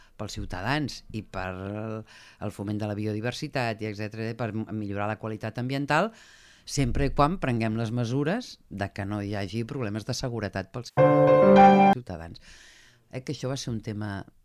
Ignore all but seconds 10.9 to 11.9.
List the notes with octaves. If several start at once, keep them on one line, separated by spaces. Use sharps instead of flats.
D3 C5
C5
G3
G5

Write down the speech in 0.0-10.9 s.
pels ciutadans i per el foment de la biodiversitat i etc per millorar la qualitat ambiental, sempre i quan prenguem les mesures de que no hi hagi problemes de seguretat pels